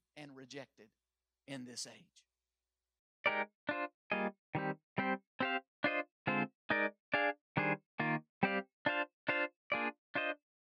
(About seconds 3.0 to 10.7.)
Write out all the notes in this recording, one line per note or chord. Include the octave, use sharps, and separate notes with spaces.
G#3 D#4 G4 A#4 D5
D4 F4 C5
G3 A#3 F4 G#4 D#5
D#3 G3 C4 G4
G3 C4 G4 C5
C4 G4 C5 F5
D4 F4 C5 D#5
D3 G#3 C4 F4 C5
G#3 D#4 A#4 D5
D4 G#4 D5 F5
D#3 G3 D4 G#4 C5
D#3 A#3 F4
G3 C4 G4 D5 F5
D4 F4 C5 F5
D4 F4 C5 F5
A#3 D4 F4 G#4 D5
D4 F4 C5 D#5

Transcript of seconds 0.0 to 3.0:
and rejected in this age